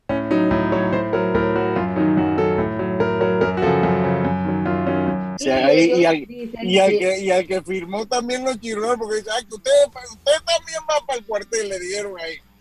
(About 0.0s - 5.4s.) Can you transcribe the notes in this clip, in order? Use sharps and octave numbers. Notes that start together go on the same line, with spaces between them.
A2 C#4
F#3 D#4
A2 D#4
F#3 C#5
A2 C5
F#3 A#4
A2 A#4
F#3 F#4
F#2 F4
D#3 F#3 D#4
F#2 F#4
D#3 F#3 A4
A2
F#3
A2 A#4
F#3 A#4
F#2 A#4
F#4
C#3 F3 A4
F#2
C#3 F3
F#2
D#3 F#3
F#2 F4
D#3 F#3 C#4
F#2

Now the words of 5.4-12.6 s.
y, al, que, y, al, que, firmó también los chirros, porque dice, ay, que usted, usted también va para el cuartel, le dieron ahí.